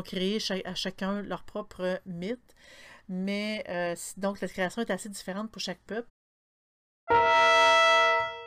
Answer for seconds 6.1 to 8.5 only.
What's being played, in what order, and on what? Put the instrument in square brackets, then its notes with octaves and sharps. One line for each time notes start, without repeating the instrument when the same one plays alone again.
[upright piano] A#4 [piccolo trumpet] E5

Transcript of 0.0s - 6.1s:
créé à chacun leur propre mythe. Mais euh, donc la création est assez différente pour chaque peuple.